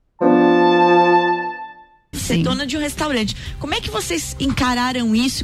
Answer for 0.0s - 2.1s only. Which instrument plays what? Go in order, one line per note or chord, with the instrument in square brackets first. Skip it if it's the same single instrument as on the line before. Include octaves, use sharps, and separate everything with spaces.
[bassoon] F3 [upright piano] B3 D4 [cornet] A5